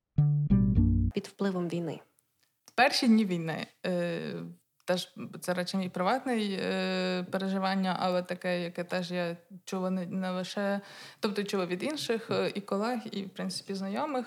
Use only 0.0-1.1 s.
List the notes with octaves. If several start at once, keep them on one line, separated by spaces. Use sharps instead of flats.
D3
A1 B2 G3
A#1 F#2 A#3 D4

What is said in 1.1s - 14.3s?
під впливом війни? Перші дні війни. Е, теж це речі мій приватне е, переживання, але таке, яке теж я чула не, не лише, тобто чула від інших е, і колег, і в принципі знайомих.